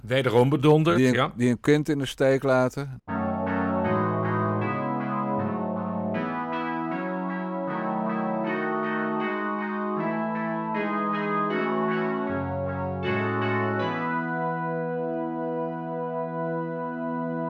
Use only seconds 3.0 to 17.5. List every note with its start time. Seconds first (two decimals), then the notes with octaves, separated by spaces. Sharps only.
3.07 F#2 D#3 F#3 A3 C#4
3.46 F#2 D#3 F#3 A3 C#4
3.84 A2 E3 G#3 D#4 F#4
4.22 A2 E3 G#3 D#4 F#4
4.61 C#3 G#3 B3 E4
4.99 C#3 G#3 B3 E4
5.37 G#2 F#3 A3
5.75 G#2 F#3 A3
6.14 E3 B3 E4
6.52 E3 B3 E4
6.91 F#3 C#4 E4
7.28 F#3 C#4 E4
7.67 D#3 F#3 A3 E4
8.05 D#3 F#3 A3 E4
8.43 D#3 A3 D#4 F#4
8.82 D#3 A3 D#4 F#4
9.20 G#3 D#4 F#4
9.58 G#3 D#4 F#4
9.96 E3 A3 E4
10.35 E3 A3 E4
10.73 E3 G#3 D#4 G#4
11.11 E3 G#3 D#4 G#4
11.50 E3 A3 C#4 F#4
11.88 E3 A3 C#4 F#4
12.27 F#2 C#3 F#3 C#4
12.65 F#2 C#3 F#3 C#4
13.02 A2 G#3 C#4 F#4 A4
13.41 A2 G#3 C#4 F#4 A4
13.79 E3 B3 E4 B4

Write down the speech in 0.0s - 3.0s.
Wederom bedonderd, die een, ja. Die een kind in de steek laten.